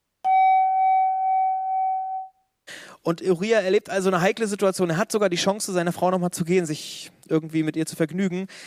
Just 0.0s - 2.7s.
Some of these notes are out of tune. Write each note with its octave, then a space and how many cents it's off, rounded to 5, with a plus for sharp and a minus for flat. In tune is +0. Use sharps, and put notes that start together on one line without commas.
F#5 +45